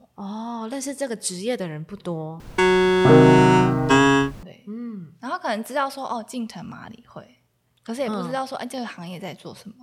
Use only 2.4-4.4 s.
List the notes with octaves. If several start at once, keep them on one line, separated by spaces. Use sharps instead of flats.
F#3
C3 D#3
C#3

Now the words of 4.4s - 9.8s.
对，嗯，然后可能知道说哦，近藤麻里惠，可是也不知道说哎，这个行业在做什么。